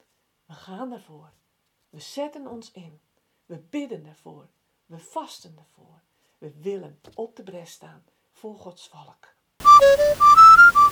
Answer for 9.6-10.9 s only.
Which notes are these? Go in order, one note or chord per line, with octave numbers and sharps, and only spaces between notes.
D6
C#5
D5
D6
E6
F6
D6